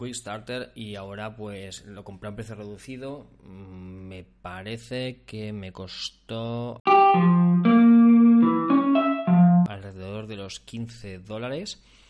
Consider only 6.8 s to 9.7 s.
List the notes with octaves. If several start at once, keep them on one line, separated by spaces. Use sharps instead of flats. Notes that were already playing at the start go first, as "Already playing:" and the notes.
G4
F3
A#3
E3
C#4
E5
F3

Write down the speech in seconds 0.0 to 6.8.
Quickstarter y ahora pues lo compré a un precio reducido. Mm, me parece que me costó